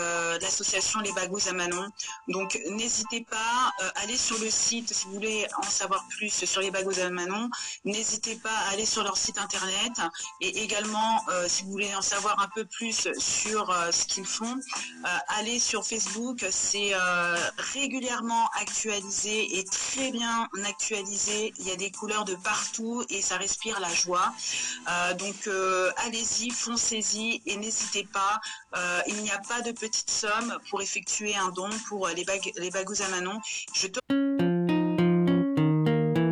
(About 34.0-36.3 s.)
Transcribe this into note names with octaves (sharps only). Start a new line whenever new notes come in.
C#4
F3
D#4
F3
C#4
D#3
A#3
E3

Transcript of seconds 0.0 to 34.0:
l'association Les Bagous à Manon. Donc n'hésitez pas à aller sur le site si vous voulez en savoir plus sur Les Bagous à Manon. N'hésitez pas à aller sur leur site internet et également si vous voulez en savoir un peu plus sur ce qu'ils font, allez sur Facebook. C'est régulièrement actualisé et très bien actualisé. Il y a des couleurs de partout et ça respire la joie. Euh, donc euh, allez-y, foncez-y et n'hésitez pas. Euh, il n'y a pas de petite somme pour effectuer un don pour les, bag les bagous à Manon. Je te